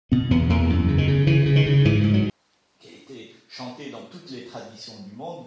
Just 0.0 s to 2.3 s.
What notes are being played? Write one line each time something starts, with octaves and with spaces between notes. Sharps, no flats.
B2 B3
E2 B3
E2 A#3
F#2
C#3
D#3
C#3
C#3 E3
C#3
D#3
C#3
G#2 E3
G#2
F#3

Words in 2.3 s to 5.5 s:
qui a été chanté dans toutes les traditions du monde.